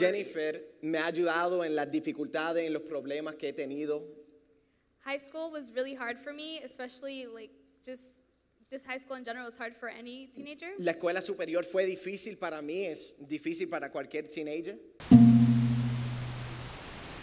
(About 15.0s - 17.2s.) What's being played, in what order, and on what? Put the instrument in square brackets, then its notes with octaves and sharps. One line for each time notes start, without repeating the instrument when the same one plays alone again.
[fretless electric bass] B2 A#3 B3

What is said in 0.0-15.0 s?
Jennifer me ha ayudado en las dificultades, en los problemas que he tenido. High school was really hard for me, especially like just just high school in general is hard for any teenager. La escuela superior fue difícil para mí, es difícil para cualquier teenager.